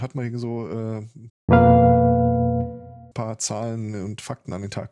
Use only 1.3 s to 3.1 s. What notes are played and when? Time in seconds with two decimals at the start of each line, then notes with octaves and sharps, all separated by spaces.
1.49 F2 B2 A#3 B4 F5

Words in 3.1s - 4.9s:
paar Zahlen und Fakten an den Tag